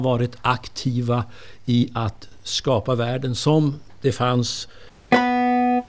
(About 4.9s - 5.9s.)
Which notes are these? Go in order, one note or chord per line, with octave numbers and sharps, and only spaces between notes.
B3 B4 B5